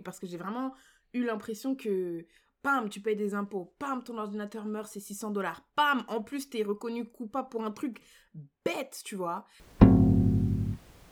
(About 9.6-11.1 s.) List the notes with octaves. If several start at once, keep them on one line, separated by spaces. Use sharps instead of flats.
G1 A2 F#3 C4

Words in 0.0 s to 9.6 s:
parce que j'ai vraiment eu l'impression que pam, tu payes des impôts, pam, ton ordinateur meurt, c'est 600 dollars, pam, en plus t'es reconnu coupable pour un truc bête, tu vois.